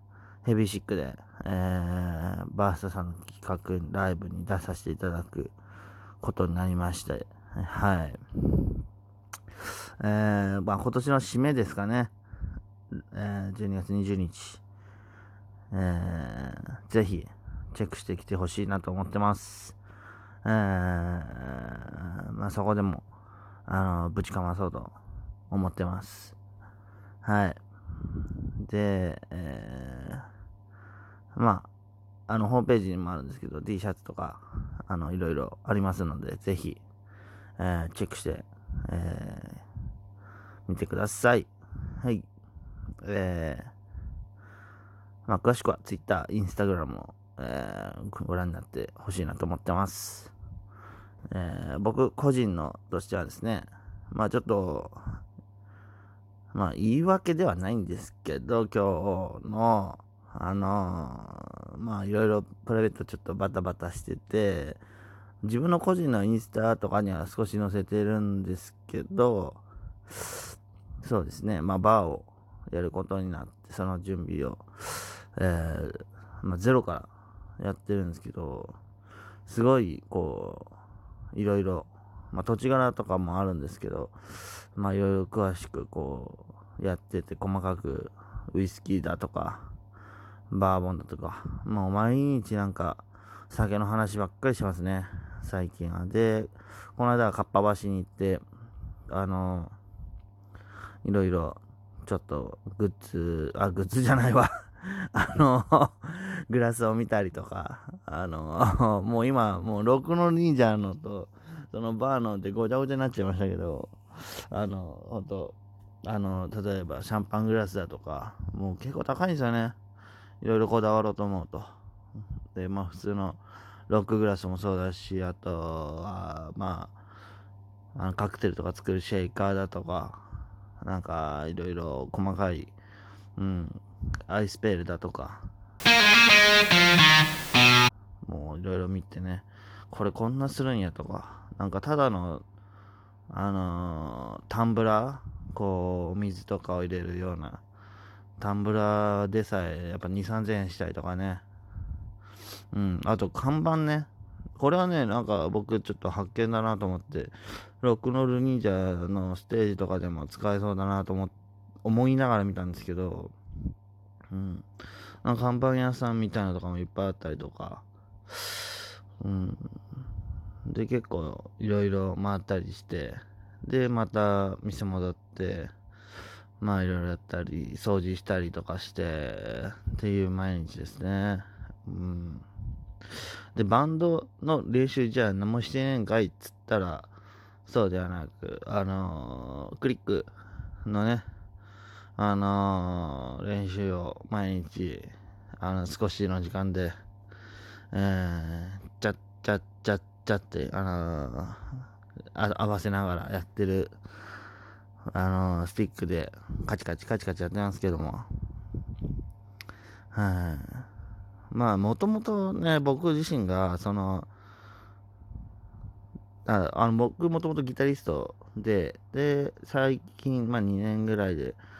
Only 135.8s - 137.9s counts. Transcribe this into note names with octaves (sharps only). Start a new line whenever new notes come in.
A#3
G#3
A#3
G#3
F3
D#3
B2